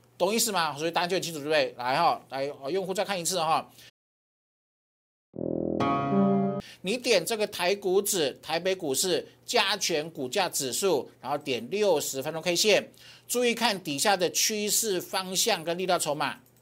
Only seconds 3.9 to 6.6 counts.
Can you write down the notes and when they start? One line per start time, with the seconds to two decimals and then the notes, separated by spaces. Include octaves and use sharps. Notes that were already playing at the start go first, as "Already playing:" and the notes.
5.34 E1
5.80 C#3
6.11 G3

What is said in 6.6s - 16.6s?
你点这个台股指、台北股市加权股价指数，然后点六十分钟 K 线，注意看底下的趋势方向跟力道筹码，